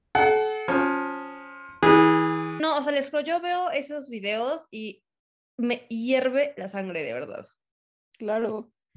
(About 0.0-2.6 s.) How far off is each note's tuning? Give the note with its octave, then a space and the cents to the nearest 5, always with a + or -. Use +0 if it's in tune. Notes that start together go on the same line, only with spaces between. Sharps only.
A4 -35 F#5 +25
F3 +20 C#4 +5
E3 -30 G#4 -15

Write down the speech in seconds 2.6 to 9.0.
No, o sea, les yo veo esos videos y me hierve la sangre, de verdad. Claro.